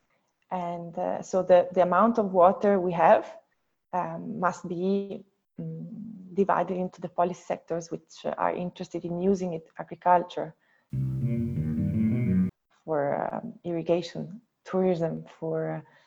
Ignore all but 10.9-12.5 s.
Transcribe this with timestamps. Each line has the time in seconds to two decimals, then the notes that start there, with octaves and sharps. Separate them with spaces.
10.93 C2
11.21 A#2
11.37 F#1
11.56 D#2
11.77 G2
11.94 A2
12.12 B2
12.26 F#2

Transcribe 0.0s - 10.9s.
And uh, so the, the amount of water we have um, must be um, divided into the policy sectors which are interested in using it, agriculture,